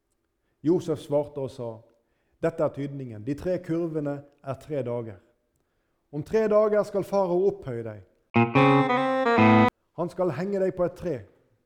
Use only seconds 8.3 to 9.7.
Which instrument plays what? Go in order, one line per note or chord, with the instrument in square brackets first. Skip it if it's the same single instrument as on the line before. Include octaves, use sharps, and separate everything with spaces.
[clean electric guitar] A#2
[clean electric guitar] C#3 [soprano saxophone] C4
[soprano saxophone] B3
C4
A#3
[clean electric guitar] A2 [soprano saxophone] B3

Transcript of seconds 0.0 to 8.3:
Josef svarte og sa, dette er tydningen. De tre kurvene er tre dager. Om tre dager skal farao opphøye deg.